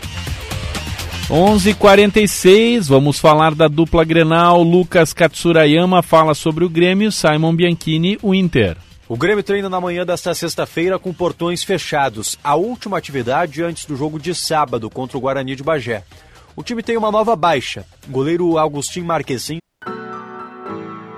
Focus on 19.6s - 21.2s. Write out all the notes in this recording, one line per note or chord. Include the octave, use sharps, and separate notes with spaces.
F#6
B2 F#3 A3 E6
D6
E6
A2 E3 G3 E6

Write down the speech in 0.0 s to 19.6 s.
11:46 vamos falar da dupla Grenal. Lucas Katsurayama fala sobre o Grêmio, Simon Bianchini, o Inter. O Grêmio treina na manhã desta sexta-feira com portões fechados, a última atividade antes do jogo de sábado contra o Guarani de Bagé. O time tem uma nova baixa. O goleiro Agostinho Marquezin